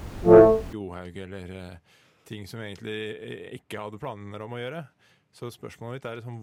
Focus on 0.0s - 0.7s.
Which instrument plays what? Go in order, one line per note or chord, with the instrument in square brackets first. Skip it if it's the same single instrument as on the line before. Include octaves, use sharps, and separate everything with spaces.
[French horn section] A2 F3 A3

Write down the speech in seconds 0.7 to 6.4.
Johaug eller uh, ting som vi egentlig eh, ikke hadde planer om å gjøre. Så spørsmålet mitt er liksom,